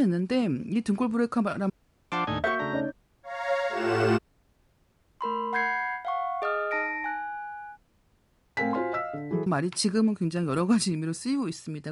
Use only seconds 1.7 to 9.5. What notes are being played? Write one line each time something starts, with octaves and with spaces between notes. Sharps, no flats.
F3 D4 C5 F#5 A5 D6
D#2 A2 D4 D#4 G#5
A#3 F#4 C#5 E5 G6
C#3 A3 D4 A#5
C#4 D#4 D5
C#5 F5 A#5
A2 A3 F4 G4 F#5 E7
A3 A#4 B5 C6
F#5 B5 G6 G#6 C7 C#7
F5 F#5 C#6
G#4 D#5 D#6 F6
D#4 A5 A#6 D7
G#5 F#6
A2 C4 A#4 F5 G#5 B6
F4 F#4 C5 F5 G#5 C6
D#5 F5 E6 B6
D3
E3 F#3 G#4 A4